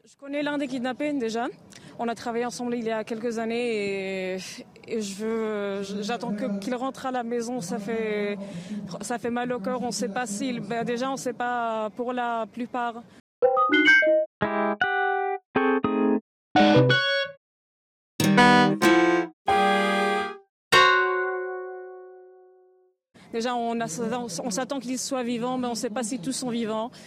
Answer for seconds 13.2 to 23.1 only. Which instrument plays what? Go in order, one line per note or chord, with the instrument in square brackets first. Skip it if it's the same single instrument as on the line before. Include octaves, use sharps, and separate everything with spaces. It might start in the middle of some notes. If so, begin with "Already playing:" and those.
[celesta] B4 C5 G5
D#6
D4 D#4 F#4 F#6 C7 G7
G6 C7 C#7 F#7
E4 D#5
[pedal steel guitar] G#3 E4 G4
G4 F#5
C4 G#4 A4 G5 C#6
A3 C4 D#4 G#4 D#6
[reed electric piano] G#3 F#5 [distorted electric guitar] D#4 D5
[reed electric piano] C3 B4
[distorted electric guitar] C#5 [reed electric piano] F#6
[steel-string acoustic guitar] D#3 G3
[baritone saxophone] B3
[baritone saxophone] F3 [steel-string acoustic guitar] E4 A4 F#5
[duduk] G3 [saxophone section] A#3 F4 G#4 [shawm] G4 [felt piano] G5
[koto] F#4 C5 C#5 F#5 A#5